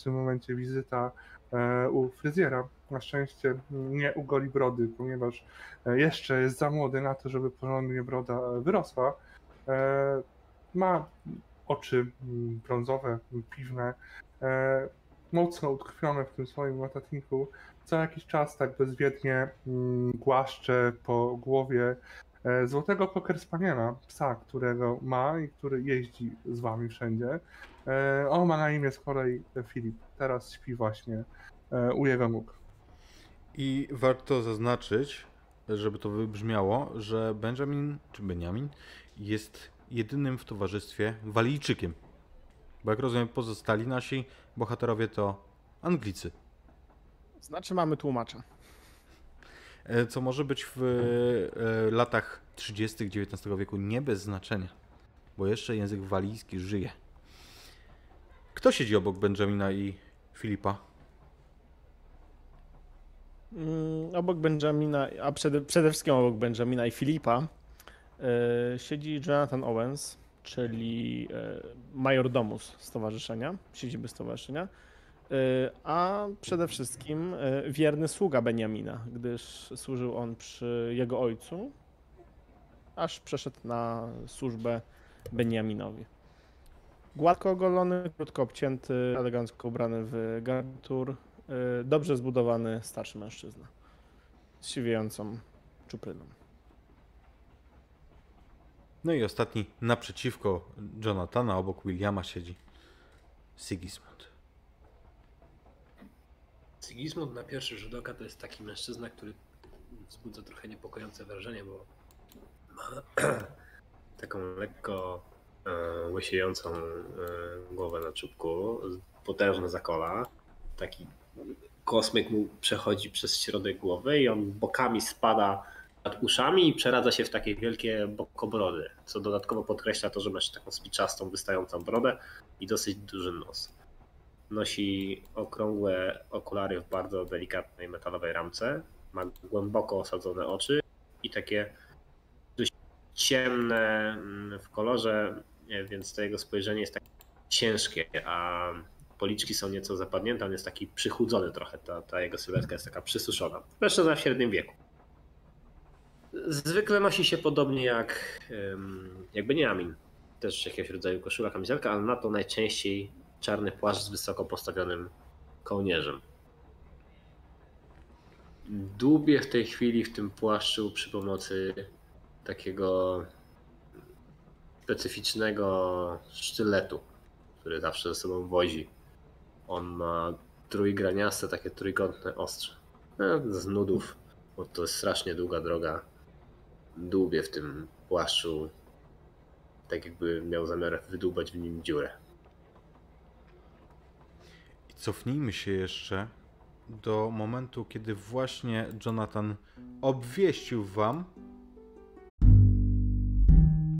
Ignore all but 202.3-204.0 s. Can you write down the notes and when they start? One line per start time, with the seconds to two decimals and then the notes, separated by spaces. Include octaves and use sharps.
202.42 G1
203.49 D#3